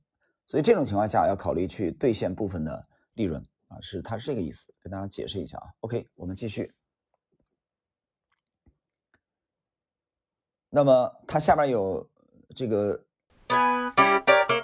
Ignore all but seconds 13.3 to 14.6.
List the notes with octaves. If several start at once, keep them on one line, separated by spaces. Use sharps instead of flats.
B3 B4 G#5
G3 C#4 E4 G4
G4 A#4 C#5 D5
A#3 C#5 E5